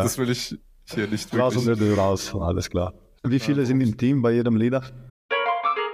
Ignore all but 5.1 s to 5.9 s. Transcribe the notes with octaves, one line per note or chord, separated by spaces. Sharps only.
A#4 C#5 B5
F5 C6
C#6 D6 E6
G#4 A#4